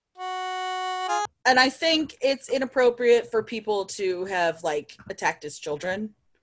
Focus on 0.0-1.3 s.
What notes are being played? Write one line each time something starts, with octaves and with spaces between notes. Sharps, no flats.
F#4
F4 G#4